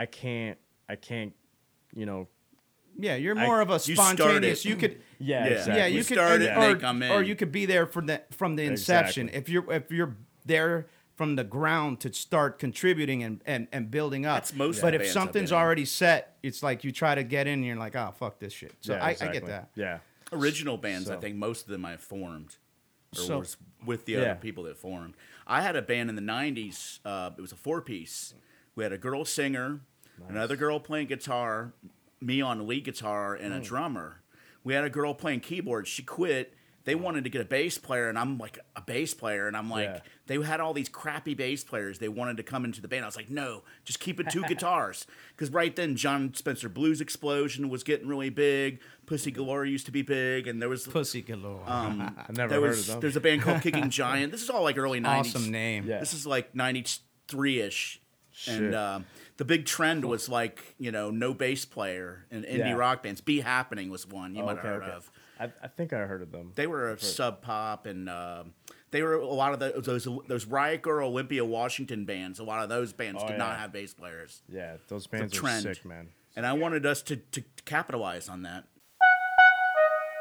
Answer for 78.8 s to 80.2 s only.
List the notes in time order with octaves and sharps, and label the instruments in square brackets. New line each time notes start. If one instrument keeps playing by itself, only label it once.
[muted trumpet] F#5
F#5
D#5